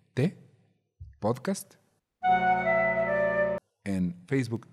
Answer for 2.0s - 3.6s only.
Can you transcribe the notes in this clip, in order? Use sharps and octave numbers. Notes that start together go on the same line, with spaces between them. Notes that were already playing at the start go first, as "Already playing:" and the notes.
D2 C3 F#3 F#5
F#5
E5
E5
D5